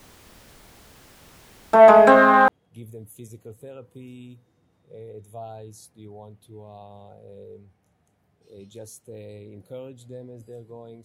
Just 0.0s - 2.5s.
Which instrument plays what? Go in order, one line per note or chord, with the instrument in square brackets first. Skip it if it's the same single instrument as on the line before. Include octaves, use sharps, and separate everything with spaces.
[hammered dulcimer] A3
G#3
C4